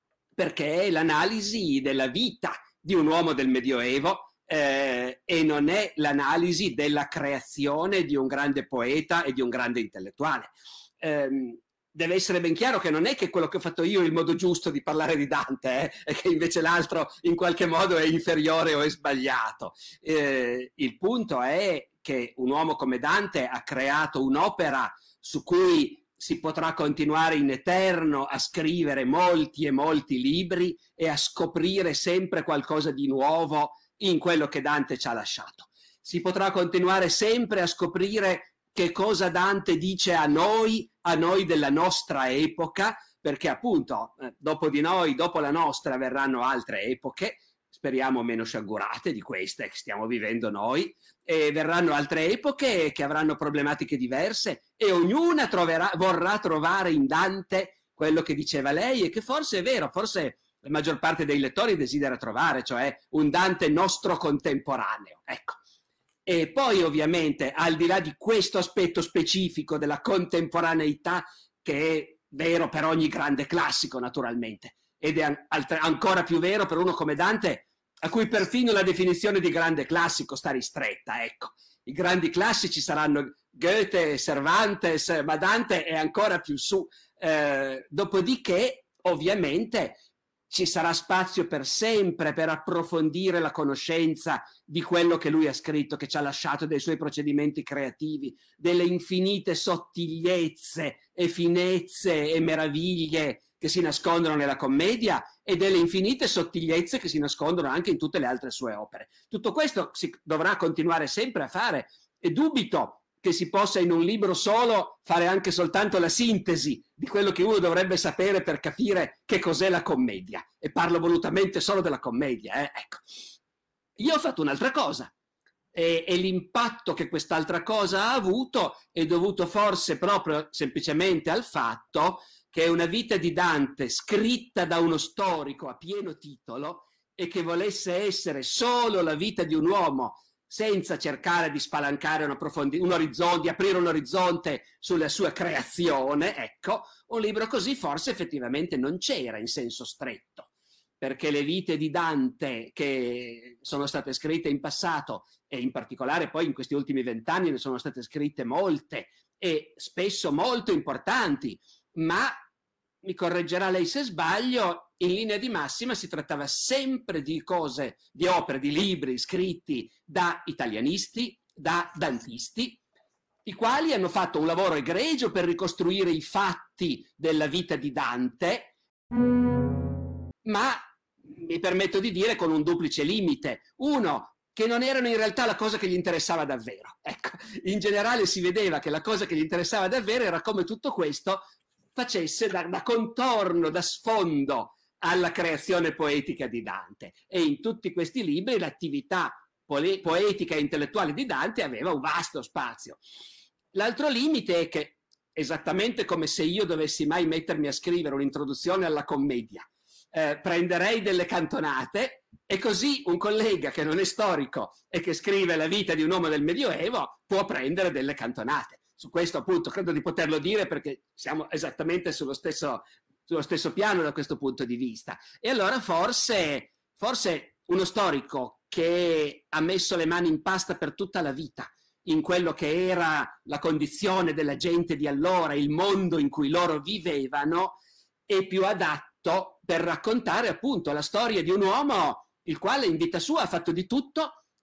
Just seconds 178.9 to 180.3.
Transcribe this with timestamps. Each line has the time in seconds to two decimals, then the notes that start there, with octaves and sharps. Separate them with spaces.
179.15 F2 C#3 B3
179.49 C#3